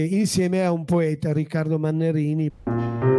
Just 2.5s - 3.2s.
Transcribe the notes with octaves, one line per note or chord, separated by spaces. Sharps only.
A#2
C3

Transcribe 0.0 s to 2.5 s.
insieme a un poeta, Riccardo Mannerini,